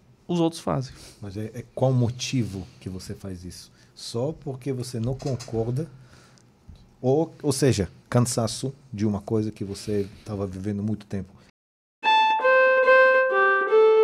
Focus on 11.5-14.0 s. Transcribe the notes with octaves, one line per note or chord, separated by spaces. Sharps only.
A5
C5
C5
G4
A4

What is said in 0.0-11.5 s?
os outros fazem. Mas é, é qual motivo que você faz isso? Só porque você não concorda, ou, ou seja, cansaço de uma coisa que você estava vivendo muito tempo.